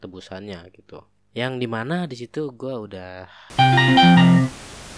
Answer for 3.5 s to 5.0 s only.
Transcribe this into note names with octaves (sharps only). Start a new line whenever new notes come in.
C3 G5
F4 A#5
C4
G5
F3
C3 A#5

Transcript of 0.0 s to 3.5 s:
tebusannya gitu. Yang di mana di situ gue udah